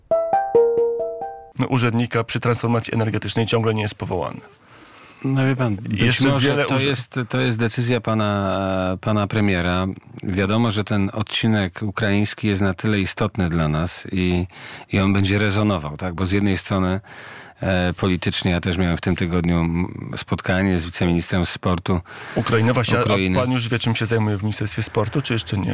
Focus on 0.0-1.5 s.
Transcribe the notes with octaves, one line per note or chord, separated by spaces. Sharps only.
E5
G5
A#4
A#4
E5
G5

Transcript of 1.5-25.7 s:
urzędnika przy transformacji energetycznej, ciągle nie jest powołany. No wie pan, być może to jest, to jest decyzja pana, pana premiera. Wiadomo, że ten odcinek ukraiński jest na tyle istotny dla nas i, i on będzie rezonował, tak? Bo z jednej strony e, politycznie, ja też miałem w tym tygodniu spotkanie z wiceministrem sportu. Ukraina właśnie, Ukrainy. a pan już wie, czym się zajmuje w Ministerstwie Sportu, czy jeszcze nie?